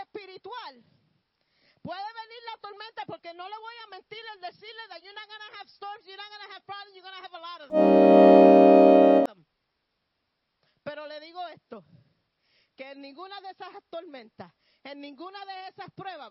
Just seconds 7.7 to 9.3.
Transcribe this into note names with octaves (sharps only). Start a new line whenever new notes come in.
G3 A#3 C#4 D#4 D#5